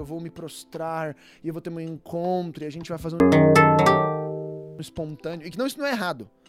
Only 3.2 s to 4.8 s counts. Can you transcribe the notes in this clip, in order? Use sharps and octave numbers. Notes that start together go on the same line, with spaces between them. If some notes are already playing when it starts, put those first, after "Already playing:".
Already playing: F#2 F#3 G#4
D#3
D#3 A4
F#3
G4